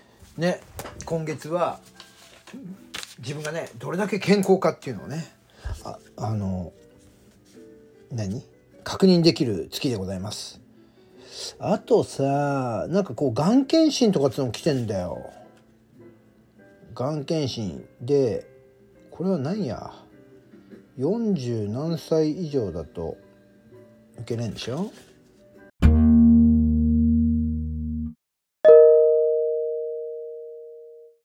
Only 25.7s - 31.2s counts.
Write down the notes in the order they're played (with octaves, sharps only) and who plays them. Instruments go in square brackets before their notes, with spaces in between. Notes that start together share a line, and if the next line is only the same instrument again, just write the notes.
[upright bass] D#2 A#3
[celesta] A#4 D#5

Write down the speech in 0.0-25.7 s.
ね、今月は、自分がね、どれだけ健康かっていうのをね、あ、あの、何？確認できる月でございます。あとさ、なんかこう、がん検診とかってのも来てんだよ。がん検診でこれは何や？40何歳以上だと 受けれんでしょ？